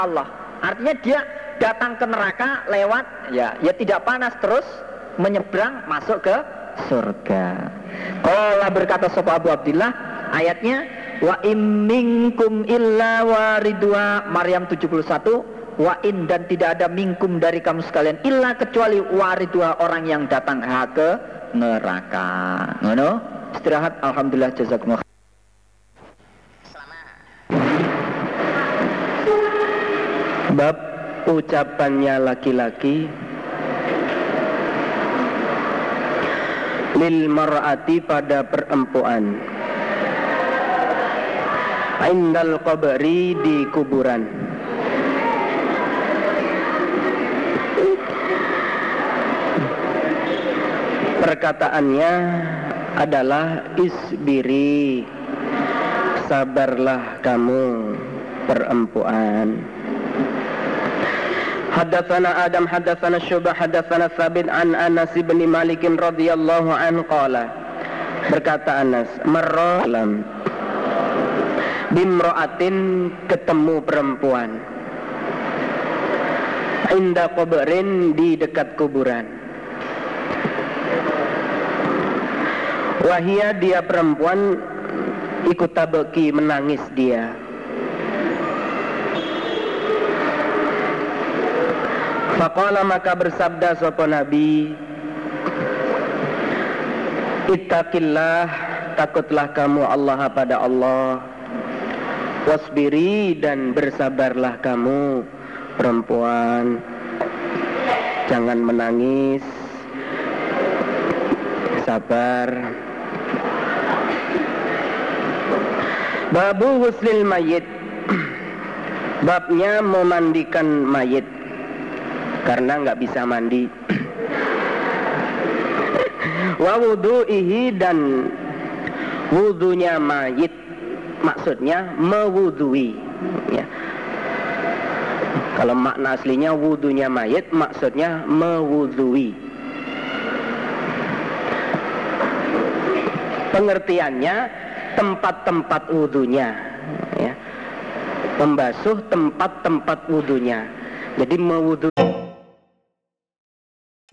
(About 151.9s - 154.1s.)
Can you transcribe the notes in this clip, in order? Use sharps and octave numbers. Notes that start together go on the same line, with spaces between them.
C#3 F3 A#3 C4 E4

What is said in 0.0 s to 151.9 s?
Allah. Artinya dia datang ke neraka lewat ya ya tidak panas terus menyeberang masuk ke surga. Kalau berkata Sopo Abu Abdillah ayatnya wa im minkum illa waridwa. Maryam 71 wa in dan tidak ada minkum dari kamu sekalian illa kecuali waridwa orang yang datang ke neraka. Ngono? Istirahat. Alhamdulillah jazakumullah. Bab ucapannya laki-laki. Lil mar'ati pada perempuan indal qabri di kuburan. Perkataannya adalah isbiri sabarlah kamu perempuan. Hadatsana Adam hadatsana Syubah hadatsana Sabit an Anas bin Malik radhiyallahu an qala. Berkata Anas marra bimroatin ketemu perempuan. Inda kubrin di dekat kuburan. Wahia dia perempuan ikut tabeki menangis dia. Faqala maka bersabda sopo Nabi Ittaqillah takutlah kamu Allah pada Allah Wasbiri dan bersabarlah kamu perempuan. Jangan menangis. Sabar. Babu huslil mayit. Babnya memandikan mayit. Karena nggak bisa mandi. Wa wudu'ihi dan wudunya mayit maksudnya mewudui ya. kalau makna aslinya wudunya mayit maksudnya mewudui pengertiannya tempat-tempat wudunya ya. membasuh tempat-tempat wudunya jadi mewudu